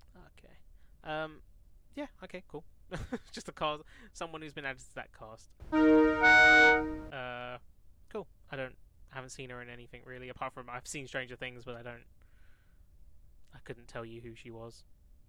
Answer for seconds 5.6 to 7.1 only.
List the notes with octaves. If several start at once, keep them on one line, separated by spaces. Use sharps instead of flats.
D#4 A#4
F#5